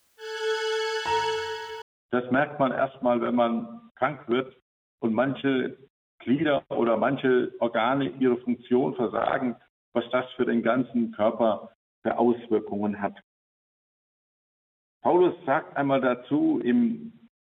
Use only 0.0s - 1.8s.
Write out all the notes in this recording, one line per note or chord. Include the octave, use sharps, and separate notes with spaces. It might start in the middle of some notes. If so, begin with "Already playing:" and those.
A4 F#6 G#6
A#5 E7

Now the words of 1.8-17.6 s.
das merkt man erstmal, wenn man krank wird und manche Glieder oder manche Organe ihre Funktion versagen, was das für den ganzen Körper für Auswirkungen hat. Paulus sagt einmal dazu im